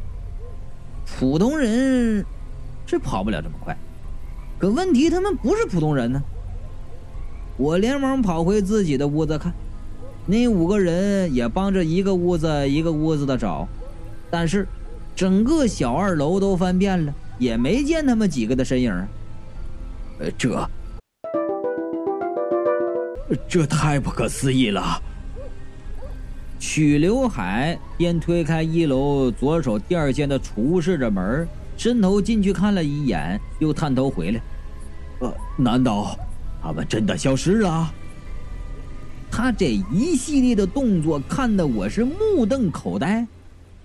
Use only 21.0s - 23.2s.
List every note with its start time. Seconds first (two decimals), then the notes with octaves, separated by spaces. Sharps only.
21.24 E5
21.34 E4 D5
21.49 G4
21.64 B4
21.78 E4
21.93 E4
22.07 G4
22.21 F4 F5
22.36 B4 D5
22.51 F4 D5
22.66 B4 D5
22.80 F4
22.87 E5
22.95 B4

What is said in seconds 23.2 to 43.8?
这太不可思议了。曲刘海边推开一楼左手第二间的储物室的门，伸头进去看了一眼，又探头回来。呃，难道他们真的消失了？他这一系列的动作看得我是目瞪口呆。